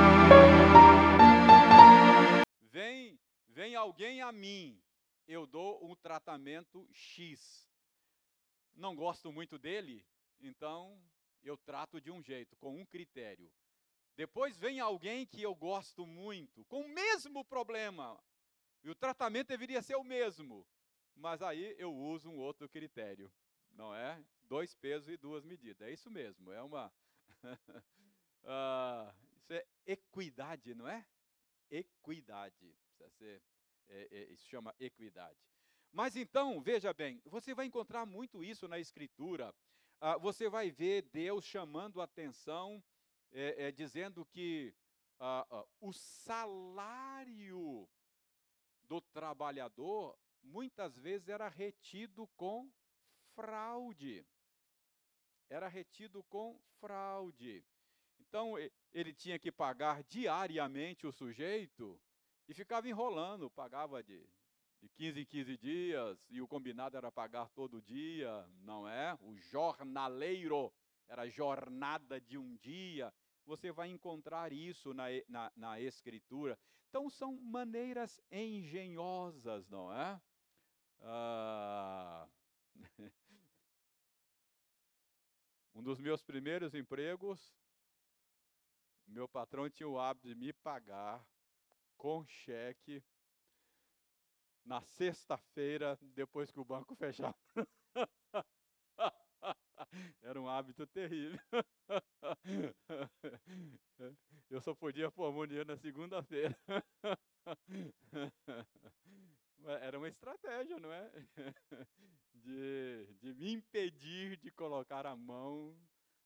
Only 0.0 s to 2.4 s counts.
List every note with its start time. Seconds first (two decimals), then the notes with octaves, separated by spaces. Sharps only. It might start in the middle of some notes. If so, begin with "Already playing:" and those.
Already playing: E2 E3 G3 D4
0.31 C#5
0.75 A#5
1.19 F3 A#3 D4 A5
1.49 A5
1.71 A5
1.79 A#5